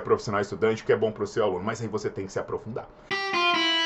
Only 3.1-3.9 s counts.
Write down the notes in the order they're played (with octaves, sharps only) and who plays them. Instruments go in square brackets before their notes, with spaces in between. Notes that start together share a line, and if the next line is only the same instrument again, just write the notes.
[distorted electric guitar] G4
F4
E4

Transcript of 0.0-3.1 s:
profissional estudante, o que é bom para o seu aluno, mas aí você tem que se aprofundar.